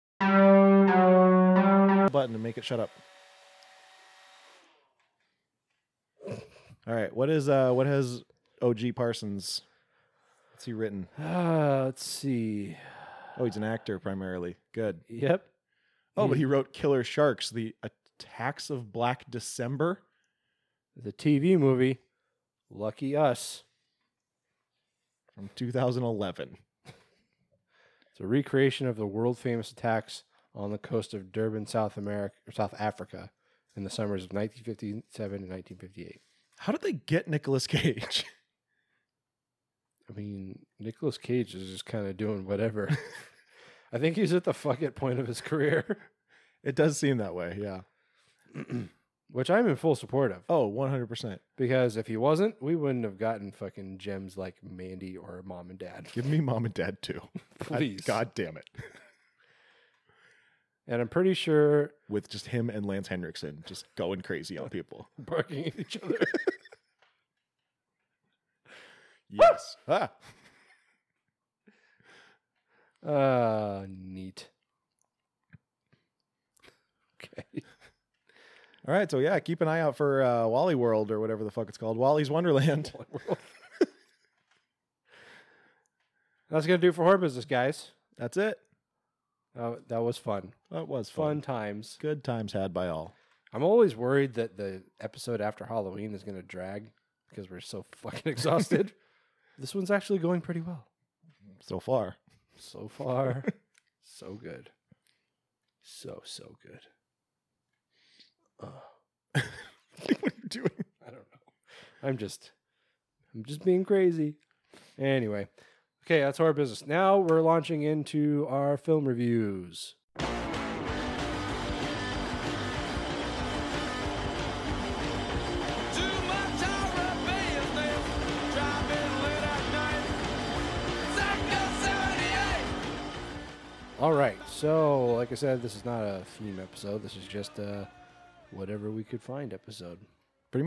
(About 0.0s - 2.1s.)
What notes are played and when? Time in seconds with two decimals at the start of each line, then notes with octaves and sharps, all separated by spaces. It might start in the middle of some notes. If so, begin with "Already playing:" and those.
0.20 G3
0.87 F#3
1.56 G3
1.88 G3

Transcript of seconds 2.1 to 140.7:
button to make it shut up. All right, what is uh what has OG Parsons? What's he written? Uh, let's see. Oh, he's an actor primarily. Good. Yep. Oh, but he wrote Killer Sharks: The Attacks of Black December. The TV movie, Lucky Us. from 2011. It's a recreation of the world famous attacks on the coast of Durban, South America, or South Africa, in the summers of 1957 and 1958. How did they get Nicolas Cage? I mean, Nicolas Cage is just kind of doing whatever. I think he's at the fuck it point of his career, It does seem that way, yeah. which I'm in full support of. Oh, 100%. Because if he wasn't, we wouldn't have gotten fucking gems like Mandy or Mom and Dad. Give me mom and dad too. Please. God damn it. And I'm pretty sure With just him and Lance Henriksen just going crazy on people. barking at each other. Yes. ah. Uh, neat. Okay. All right, so yeah, keep an eye out for uh, Wally World or whatever the fuck it's called. Wally's Wonderland. That's going to do for horror business, guys. That's it. Uh, that was fun. That was Fun fun. times. Good times had by all. I'm always worried that the episode after Halloween is going to drag because we're so fucking exhausted. this one's actually going pretty well. So far. So far, so good. So, so good. what are you doing? I don't know. I'm just, I'm just being crazy. Anyway, okay, that's our business. Now we're launching into our film reviews. Too much Arabian nails, driving late at night. Sector 78. All right, so like I said, this is not a theme episode. This is just a whatever we could find episode. Pretty